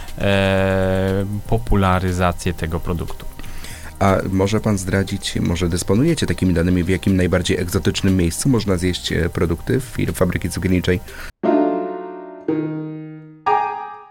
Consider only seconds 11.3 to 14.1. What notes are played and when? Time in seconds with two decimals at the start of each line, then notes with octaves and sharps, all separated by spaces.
11.43 F#3 A3 D4 D#4 F4
12.48 D#3
13.46 G#4 G5 G#5 A#5 D6